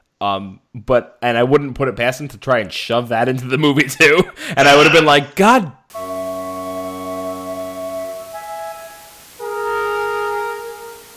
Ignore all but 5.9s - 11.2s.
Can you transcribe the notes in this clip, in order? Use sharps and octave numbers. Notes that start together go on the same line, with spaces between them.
F#2 E5 C#6
E5 G#5
G#4 A#4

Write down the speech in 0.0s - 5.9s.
Um, but and I wouldn't put it past them to try and shove that into the movie too. And I would have been like, God